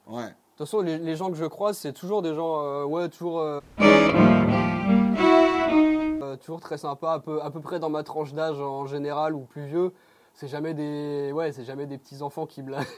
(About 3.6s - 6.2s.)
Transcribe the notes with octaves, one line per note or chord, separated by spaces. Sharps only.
E3 G#3 C#4 D#4 G#4 D5
D#2 A2 F3 G3 A3 A#3
F3 G4
G3 A#3
E4 F#4 E5
D#4